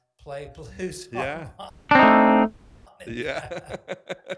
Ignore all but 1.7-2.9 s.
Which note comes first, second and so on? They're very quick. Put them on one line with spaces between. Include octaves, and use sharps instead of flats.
D4 C4 D#4 A3